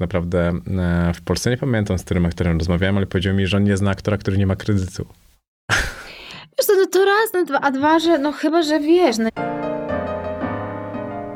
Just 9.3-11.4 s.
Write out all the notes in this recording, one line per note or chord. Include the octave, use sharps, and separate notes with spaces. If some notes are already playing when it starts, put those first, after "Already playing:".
D3 F3 A#3 D4 F5
D#5
F2 F3 G#3 B3 D5
D#5
D#5
G#2 F3 G#3 B3 D4 D5
B2 G#3 B3 D4 D#5
F5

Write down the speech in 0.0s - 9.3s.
naprawdę e, w Polsce. Nie pamiętam, z którym aktorem rozmawiałem, ale powiedział mi, że on nie zna aktora, który nie ma kredytu. Wiesz co, no to raz, no dwa, a dwa, że no chyba, że wiesz, no